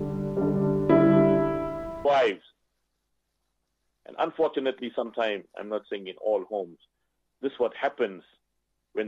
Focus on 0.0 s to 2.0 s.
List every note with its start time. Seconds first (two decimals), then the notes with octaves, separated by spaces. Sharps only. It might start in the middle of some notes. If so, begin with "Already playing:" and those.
Already playing: D3 G3
0.37 D3 G3
0.89 D3 G3 E4